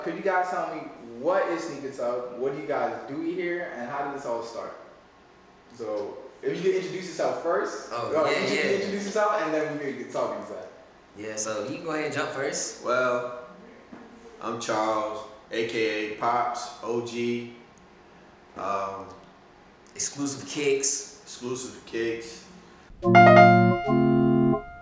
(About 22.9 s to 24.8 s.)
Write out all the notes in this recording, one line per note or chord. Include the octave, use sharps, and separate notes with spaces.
A#2 F#3 A#3 F4
F5
D#5
F5
C#3 A3 C4 F4